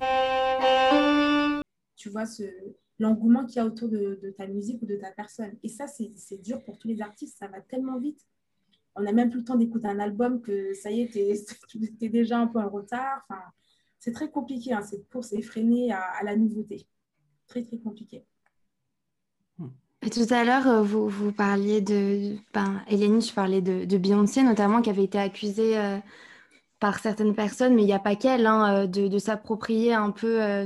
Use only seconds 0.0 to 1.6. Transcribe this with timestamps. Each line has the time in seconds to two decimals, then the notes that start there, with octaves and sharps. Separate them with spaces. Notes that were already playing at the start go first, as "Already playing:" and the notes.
Already playing: C4
0.61 C4
0.91 D4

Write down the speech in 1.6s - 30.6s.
tu vois, l'engouement qu'il y a autour de, ta musique ou de ta personne. Et ça, c'est, dur pour tous les artistes, ça va tellement vite. On n'a même plus le temps d'écouter un album que ça y est, tu es déjà un peu en retard. Enfin, c'est très compliqué, hein, cette course effrénée à, la nouveauté. Très, très compliqué. Et tout à l'heure, euh, vous, vous parliez de. Ben, Hélène, je parlais de, Beyoncé, notamment, qui avait été accusée euh, par certaines personnes, mais il n'y a pas qu'elle, hein, euh, de, s'approprier un peu